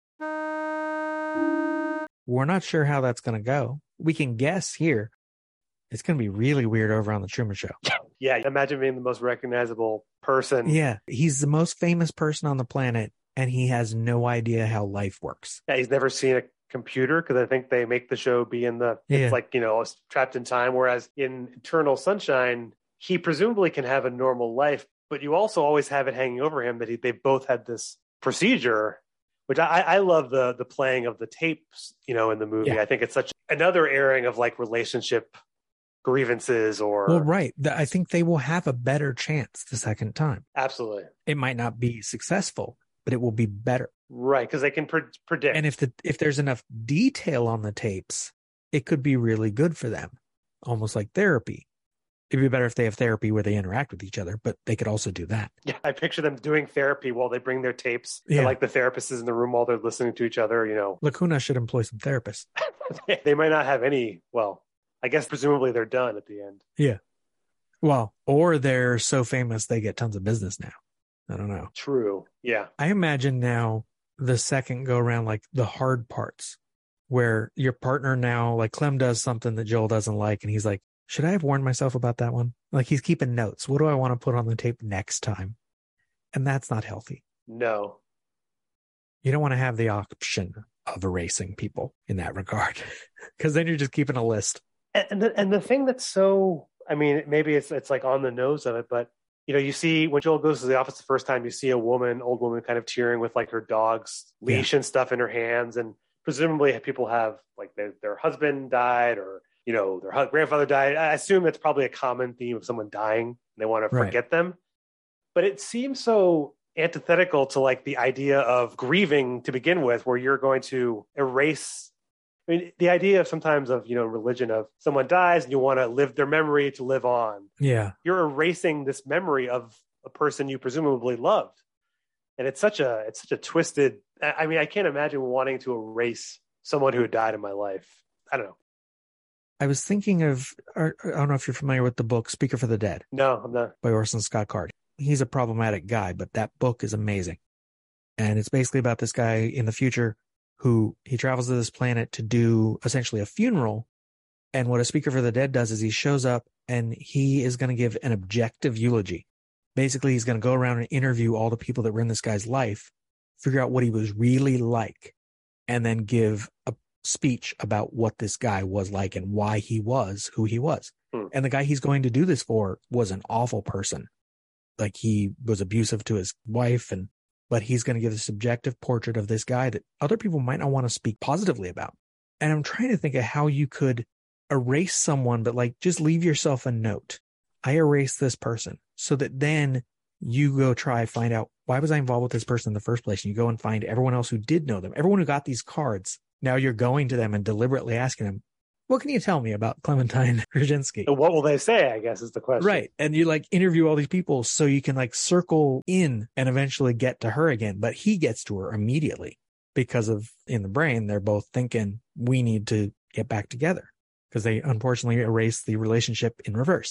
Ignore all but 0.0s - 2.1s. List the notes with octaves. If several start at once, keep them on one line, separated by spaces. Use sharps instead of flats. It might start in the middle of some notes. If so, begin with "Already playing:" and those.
D#4
D4 E4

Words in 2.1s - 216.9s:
We're not sure how that's going to go. We can guess here. It's going to be really weird over on the Truman Show. Yeah, imagine being the most recognizable person. Yeah. He's the most famous person on the planet and he has no idea how life works. Yeah, he's never seen a computer because I think they make the show be in the Yeah. it's like you know trapped in time. Whereas in Eternal Sunshine, he presumably can have a normal life, but you also always have it hanging over him that he, they both had this procedure. Which I, I love the the playing of the tapes, you know, in the movie. Yeah. I think it's such another airing of like relationship grievances or Well, right. I think they will have a better chance the second time. absolutely It might not be successful, but it will be better. right because they can pre- predict. And if the if there's enough detail on the tapes, it could be really good for them, almost like therapy. It'd be better if they have therapy where they interact with each other, but they could also do that. yeah, I picture them doing therapy while they bring their tapes. Yeah. And like the therapist is in the room while they're listening to each other. You know, Lacuna should employ some therapists. they might not have any. Well, I guess presumably they're done at the end. Yeah. Well, or they're so famous they get tons of business now. I don't know. True. Yeah. I imagine now the second go around, like the hard parts where your partner now, like Clem does something that Joel doesn't like. And he's like, should I have warned myself about that one? Like he's keeping notes. What do I want to put on the tape next time? And that's not healthy. No. You don't want to have the option of erasing people in that regard because then you're just keeping a list. and the, and the thing that's so i mean maybe it's it's like on the nose of it but you know you see when joel goes to the office the first time you see a woman old woman kind of cheering with like her dog's leash and stuff in her hands and presumably people have like their, their husband died or you know their grandfather died i assume that's probably a common theme of someone dying and they want to Right. forget them but it seems so antithetical to like the idea of grieving to begin with where you're going to erase I mean, the idea of sometimes of you know religion of someone dies and you want to live their memory to live on. Yeah. You're erasing this memory of a person you presumably loved, and it's such a it's such a twisted. I mean, I can't imagine wanting to erase someone who died in my life. I don't know. I was thinking of, I don't know if you're familiar with the book Speaker for the Dead. No, I'm not. by Orson Scott Card. He's a problematic guy, but that book is amazing. And it's basically about this guy in the future who he travels to this planet to do essentially a funeral. And what a speaker for the dead does is he shows up and he is going to give an objective eulogy. Basically, he's going to go around and interview all the people that were in this guy's life, figure out what he was really like, and then give speech about what this guy was like and why he was who he was. Hmm. And the guy he's going to do this for was an awful person. Like he was abusive to his wife and, but he's going to give a subjective portrait of this guy that other people might not want to speak positively about. And I'm trying to think of how you could erase someone, but like just leave yourself a note. I erase this person so that then you go try find out why was I involved with this person in the first place? And you go and find everyone else who did know them, everyone who got these cards. Now you're going to them and deliberately asking them, what can you tell me about Clementine? And what will they say? I guess is the question. Right. And you like interview all these people so you can like circle in and eventually get to her again. But he gets to her immediately because of in the brain, they're both thinking we need to get back together because they unfortunately erase the relationship in reverse.